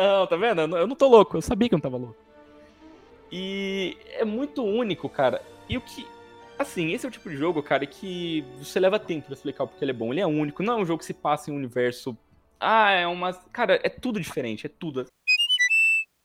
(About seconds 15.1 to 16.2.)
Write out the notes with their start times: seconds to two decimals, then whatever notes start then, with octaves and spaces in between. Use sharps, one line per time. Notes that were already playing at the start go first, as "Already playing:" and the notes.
15.28 D#7
15.38 F7
15.49 F#7
15.59 B6
15.70 E7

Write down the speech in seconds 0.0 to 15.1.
tá vendo? Eu não tô louco, eu sabia que eu não tava louco. E é muito único, cara. E o que. Assim, esse é o tipo de jogo, cara, que você leva tempo pra explicar porque ele é bom. Ele é único, não é um jogo que se passa em um universo. Ah, é uma. Cara, é tudo diferente, é tudo.